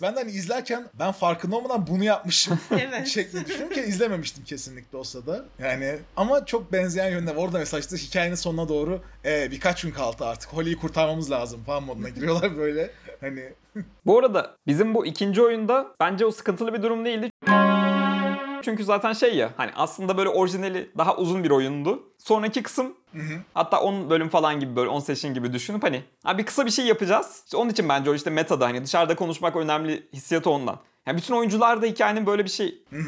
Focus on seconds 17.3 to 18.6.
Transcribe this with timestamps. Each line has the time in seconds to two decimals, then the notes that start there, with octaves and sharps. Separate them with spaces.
17.47 G3 C#4 F#4 D#5 C6 G#6